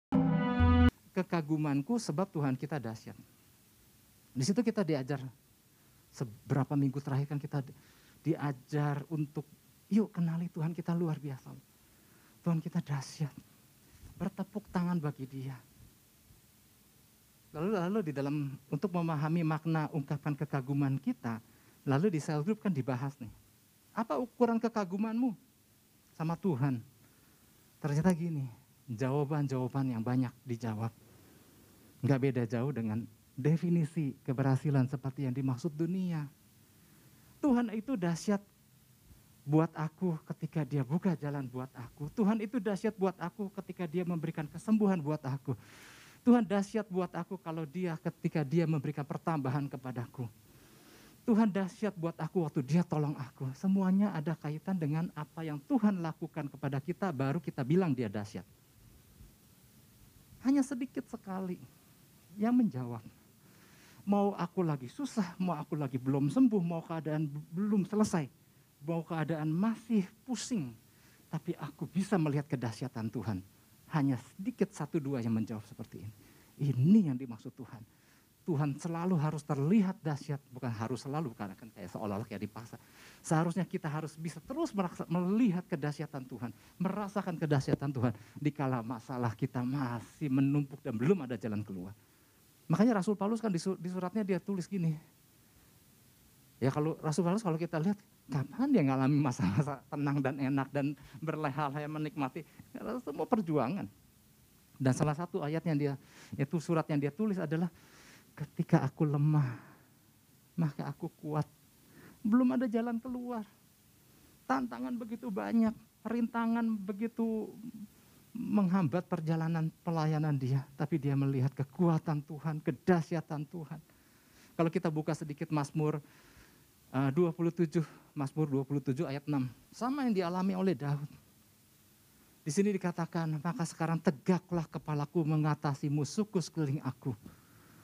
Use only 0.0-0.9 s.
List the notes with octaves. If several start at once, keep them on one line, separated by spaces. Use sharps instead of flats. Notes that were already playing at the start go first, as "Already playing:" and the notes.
E3 G3 C4
B3
E2